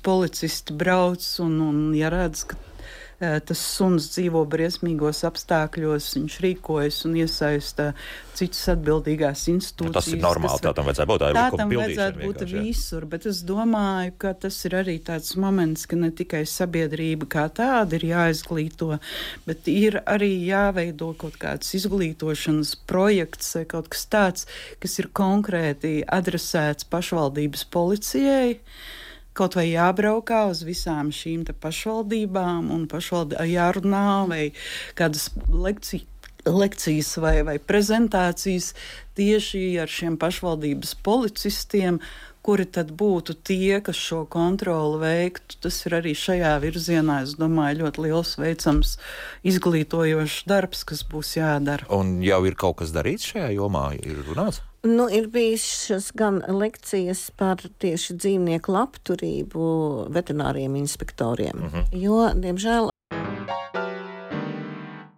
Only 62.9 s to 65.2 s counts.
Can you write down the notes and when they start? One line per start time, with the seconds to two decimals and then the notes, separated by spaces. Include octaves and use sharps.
63.11 G#1 E3 G#3
63.24 G#2 B2 G3
63.48 C#5 F5 G5 A#5 C#6
63.74 F#3 G4 B4 E5 A5 F6
64.31 D3 D#3 G3 A3 B3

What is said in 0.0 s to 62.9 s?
policisti brauc un, un ja redz, ka tas suns dzīvo briesmīgos apstākļos, viņš rīkojas un iesaista citas atbildīgās institūcijas. Nu, tas ir normāli, tā tam vajadzētu būt. Tā tam vajadzētu būt visur, bet es domāju, ka tas ir arī tāds moments, ka ne tikai sabiedrība kā tāda ir jāizglīto, bet ir arī jāveido kaut kāds izglītošanas projekts vai kaut kas tāds, kas ir konkrēti adresēts pašvaldības policijai kaut vai jābraukā uz visām šīm pašvaldībām un pašvaldi, jārunā vai kādas lekcijas. Lekcijas vai, vai prezentācijas tieši ar šiem pašvaldības policistiem, kuri tad būtu tie, kas šo kontroli veiktu. Tas ir arī šajā virzienā, es domāju, ļoti liels veicams izglītojošs darbs, kas būs jādara. Un jau ir kaut kas darīts šajā jomā, ir runāts? Nu, ir bijušas gan lekcijas par tieši dzīvnieku labturību veterināriem inspektoriem, uh mhm. -huh. jo, diemžēl,